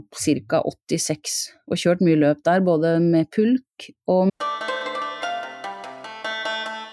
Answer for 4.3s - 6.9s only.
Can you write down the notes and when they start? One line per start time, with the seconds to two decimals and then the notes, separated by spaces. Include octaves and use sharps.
4.40 A3 D5
4.61 A3
4.68 C5
4.81 D3 C5
4.95 D5
5.02 A3
5.22 C3 F5
5.43 C3
5.64 G3
5.84 C3
6.04 A3
6.24 A3
6.45 A3
6.66 A3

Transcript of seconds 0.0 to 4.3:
ca. 86, og kjørt mye løp der, både med pulk og